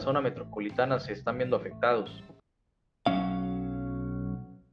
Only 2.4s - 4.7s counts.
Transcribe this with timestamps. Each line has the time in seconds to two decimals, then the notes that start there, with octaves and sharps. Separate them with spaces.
3.06 B1 G#2 F#3 C#4 F5